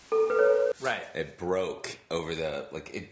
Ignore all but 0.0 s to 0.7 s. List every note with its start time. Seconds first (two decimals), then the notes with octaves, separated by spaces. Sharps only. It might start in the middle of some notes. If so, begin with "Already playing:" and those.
0.12 A4
0.30 B4
0.39 C#5